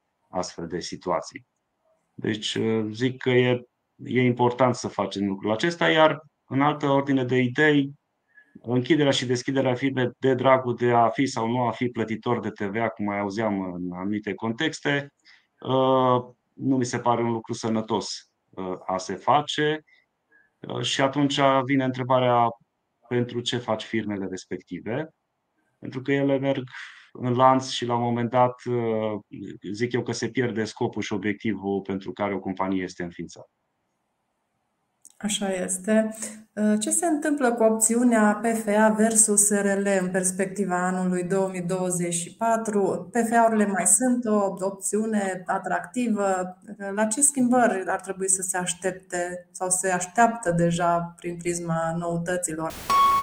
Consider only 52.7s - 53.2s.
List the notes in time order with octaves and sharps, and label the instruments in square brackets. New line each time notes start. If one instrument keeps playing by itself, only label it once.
[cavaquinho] C#6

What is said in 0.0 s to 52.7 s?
astfel de situații. Deci uh, zic că e, e important să facem lucrul acesta, iar în altă ordine de idei, închiderea și deschiderea firmei de dragul de a fi sau nu a fi plătitor de TVA, cum mai auzeam în anumite contexte, uh, nu mi se pare un lucru sănătos uh, a se face. Și atunci vine întrebarea pentru ce faci firmele respective pentru că ele merg în lanț și la un moment dat uh, zic eu că se pierde scopul și obiectivul pentru care o companie este înființată. Așa este. Uh, ce se întâmplă cu opțiunea PFA versus RL în perspectiva anului 2024? PFA-urile mai sunt o opțiune atractivă? La ce schimbări ar trebui să se aștepte sau se așteaptă deja prin prisma noutăților